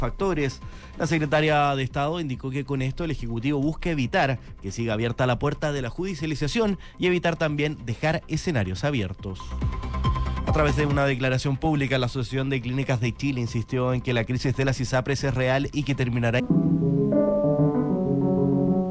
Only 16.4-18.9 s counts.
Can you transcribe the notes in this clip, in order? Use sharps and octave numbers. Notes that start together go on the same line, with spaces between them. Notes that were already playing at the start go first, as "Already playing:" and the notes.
Already playing: B3
E3
E3
C#3
G#3
D4
D4
D3
D3
B3
F#3
C#3
F#3
C#3
F#3
F#3